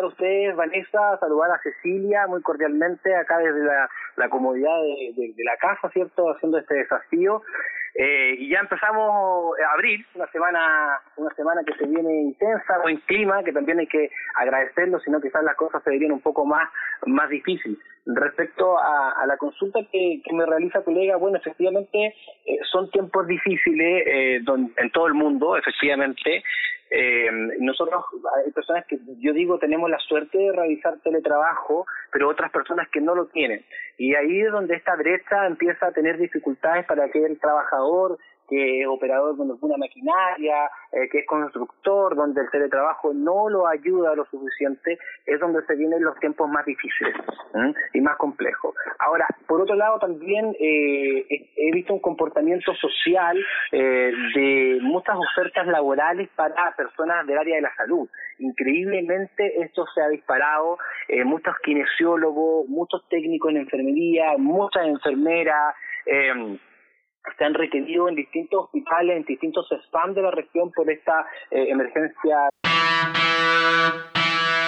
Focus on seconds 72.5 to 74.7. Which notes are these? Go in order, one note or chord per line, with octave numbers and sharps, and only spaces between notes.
E3
E3
E3